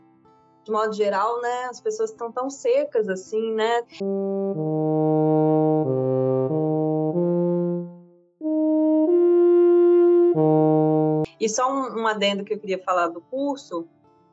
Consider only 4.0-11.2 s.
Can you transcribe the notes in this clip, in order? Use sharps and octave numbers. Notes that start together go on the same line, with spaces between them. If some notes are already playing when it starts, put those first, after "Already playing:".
Already playing: G3
D#3
C3
D#3
F3
D#4
F4
D#3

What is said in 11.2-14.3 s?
E só um, um adendo que eu queria falar do curso,